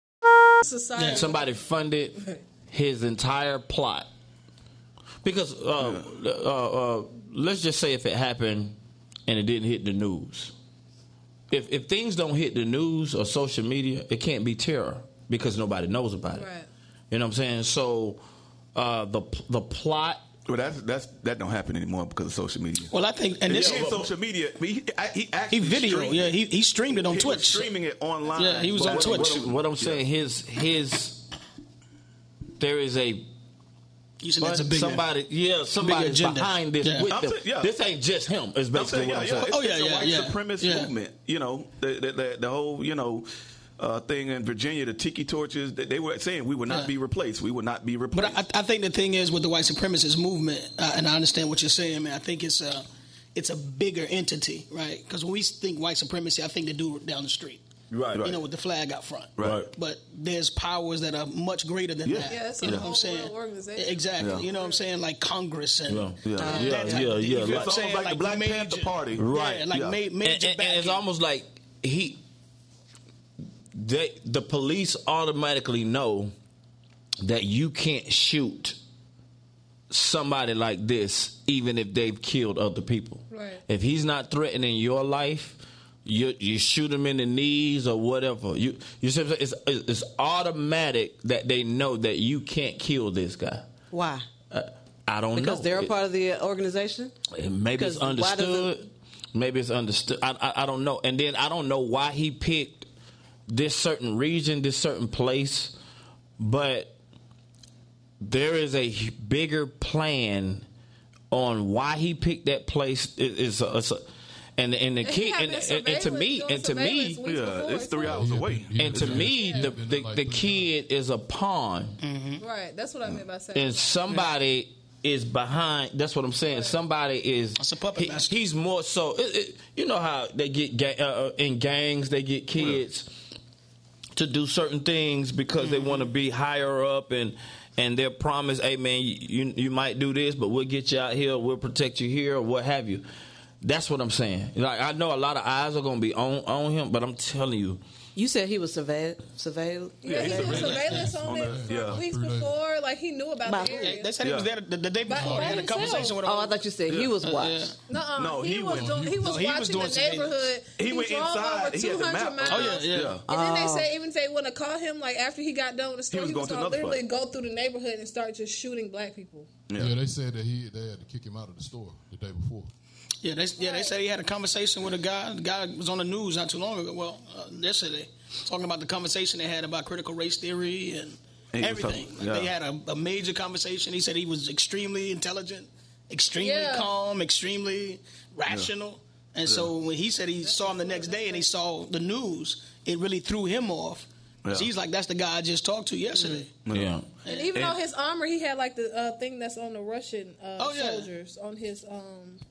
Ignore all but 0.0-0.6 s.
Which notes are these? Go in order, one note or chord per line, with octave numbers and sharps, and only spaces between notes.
A#4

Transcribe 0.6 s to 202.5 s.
society. Somebody funded his entire plot because uh, uh, uh, let's just say if it happened and it didn't hit the news. If if things don't hit the news or social media, it can't be terror because nobody knows about it. Right. You know what I'm saying? So uh, the the plot. Well, that's that's that don't happen anymore because of social media. Well, I think, and this yeah, is social media. He, he he actually video. streamed- Yeah, he, he streamed it on he was Twitch. streaming it online. Yeah, he was But on what- Twitch. what- What, what I'm saying, his his there is a You said that's a bigger. somebody, yeah, somebody's agenda. behind this Yeah. with them. saying, yeah. This ain't just him. It's I'm basically saying, what yeah, I'm yeah. saying. It's, Oh, yeah, it's a white yeah. supremacist Yeah. movement. You know, the, the, the, the whole, you know, uh, thing in Virginia, the tiki torches, they, they were saying we would not Yeah. be replaced. We would not be replaced. But I, I think the thing is with the white supremacist movement, uh, and I understand what you're saying, man. I think it's a it's a bigger entity, right? Because when we think white supremacy, I think the dude down the street, Right, you know, with the flag out front, Right. But there's powers that are much greater than Yeah. that. Yeah, it's you a know what I'm saying? organization. Exactly. Yeah. You know what I'm saying? Like Congress and Yeah. uh, Yeah. that Yeah, type yeah, thing. yeah, like- what I'm It's almost like the Black major- Panther Party. Right. Yeah, like Yeah. ma- and, major and- and it's almost like he they the police automatically know that you can't shoot somebody like this even if they've killed other people Right. if he's not threatening your life you you shoot him in the knees or whatever you you see what I'm it's it's automatic that they know that you can't kill this guy Why? uh, I don't Because know they're a part of the organization. Maybe it's Because why does understood. Maybe it's understood. I, I I don't know. And then I don't know why he picked this certain region, this certain place, but there is a bigger plan on why he picked that place. It- It's a, it's a, and and the key and, and, and to me and to me yeah, it's three hours away. and to me the the, the kid is a pawn Right. That's what I meant by saying. and somebody is behind. That's what I'm saying. Somebody is. That's a puppet he- master. He's more so. It, it, you know how they get ga- uh, uh, in gangs. They get kids to do certain things because they want to be higher up and. And they're promised, hey man, you you might do this, but we'll get you out here, we'll protect you here, or what have you. That's what I'm saying. Like I know a lot of eyes are gonna be on on him, but I'm telling you, You said he was surveilled. Surveilled. Yeah, he did surveillance on, On it the- yeah. weeks before. Like he knew about By the area. They said he was there the, the day By- before. by He had a conversation with Him. Oh. I thought you said he was Uh, watched. Nuh-uh. No, he, he was went- doing. He was No, he was watching doing the neighborhood. He went drove inside. over He had two map. miles. Oh, yeah, yeah. Yeah. And then they Oh. say even they want to call him like after he got done with the story, he was going to literally go through the neighborhood and start just shooting black people. Yeah. they said that he they had to kick him out of the store the day before. Yeah, they, yeah, they said he had a conversation with a guy. The guy was on the news not too long ago. Well, uh, yesterday, talking about the conversation they had about critical race theory and And he everything. talking- yeah. They had a, a major conversation. He said he was extremely intelligent, extremely Yeah. calm, extremely rational. And so when he said he saw him the next day and he saw the news, it really threw him off. 'Cause Yeah. He's like, that's the guy I just talked to yesterday. Yeah. And even And- on his armor, he had like the uh, thing that's on the Russian uh, Oh, yeah. soldiers on his um